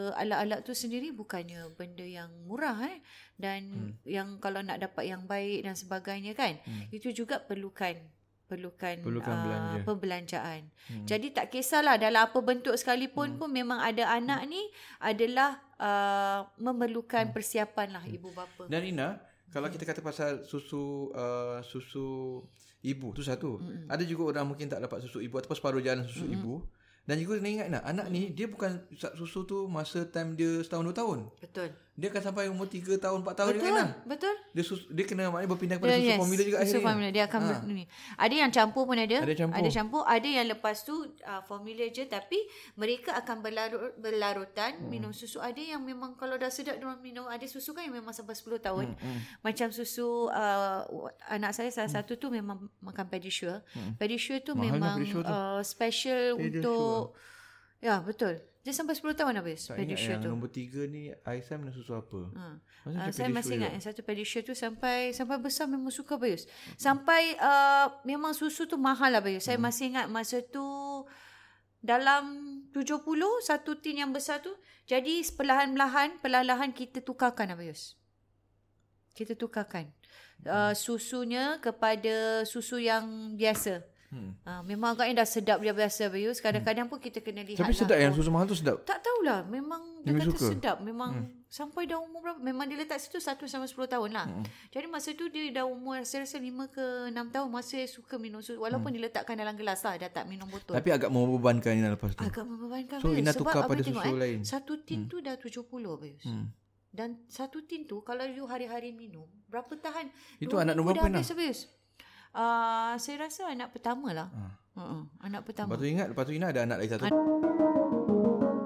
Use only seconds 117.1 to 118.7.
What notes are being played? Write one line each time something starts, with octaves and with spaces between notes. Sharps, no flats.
D#4
D#4
E4
D#4
C#4
A#3
G#3
A#3
C#4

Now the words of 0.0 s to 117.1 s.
alat. alat-alat tu sendiri bukannya benda yang murah eh dan hmm. yang kalau nak dapat yang baik dan sebagainya kan hmm. itu juga perlukan perlukan, Perlukan belanja. uh, perbelanjaan. Hmm. Jadi tak kisahlah dalam apa bentuk sekalipun hmm. pun memang ada anak ni adalah uh, memerlukan persiapan lah ibu bapa. Dan Ina, kalau kita kata pasal susu uh, susu ibu tu satu. Mm-hmm. Ada juga orang mungkin tak dapat susu ibu ataupun separuh jalan susu mm-hmm. ibu. Dan juga kena ingat nak, anak ni dia bukan susu tu masa time dia setahun dua tahun. Betul. Dia akan sampai umur 3 tahun 4 tahun Betul. dia kan. Betul. Dia sus, dia kena maknanya berpindah kepada Yeah, susu yes. formula juga Susu akhirnya. formula dia akan Ha. ha. ni. Ada yang campur pun ada. Ada campur. Ada campur, ada yang lepas tu uh, formula je tapi mereka akan berlarut berlarutan hmm. minum susu. Ada yang memang kalau dah sedap dia minum ada susu kan yang memang sampai 10 tahun. Hmm. Hmm. Macam susu uh, anak saya salah satu tu memang makan pedisure. Hmm. Pedisure tu Mahal memang Pedisure tu. uh, special untuk Ya, betul. Dia sampai 10 tahun habis Tak ingat pedisure yang tu. nombor 3 ni Aisyah minum susu apa? Ha. Uh, saya masih ingat yang satu pedisure tu sampai sampai besar memang suka Bayus. Sampai uh, memang susu tu mahal lah Bayus. Saya Hmm. masih ingat masa tu dalam 70 satu tin yang besar tu. Jadi perlahan-lahan perlahan-lahan kita tukarkan lah Bayus. Kita tukarkan. Uh, susunya kepada susu yang biasa. Hmm. Uh, memang agaknya dah sedap dia biasa Bayus. Kadang-kadang pun kita kena lihat Tapi lah. sedap yang susu mahal tu sedap. Tak tahulah Memang dia Memang kata suka? sedap Memang hmm. Sampai dah umur berapa Memang dia letak situ 1 sampai 10 tahun lah hmm. Jadi masa tu Dia dah umur Saya rasa 5 ke 6 tahun Masih suka minum susu Walaupun hmm. diletakkan dalam gelas lah Dah tak minum botol Tapi agak membebankan Ina lepas tu. Agak membebankan So. Ina tukar pada tengok, susu lain. Satu tin tu dah 70 Bayus hmm. Dan satu tin tu Kalau you hari-hari minum Berapa tahan Itu anak nombor dah berapa, habis Bayus Uh, saya rasa anak pertama lah. Uh-uh, anak pertama. Lepas tu ingat, lepas tu Ina ada anak lagi satu pula.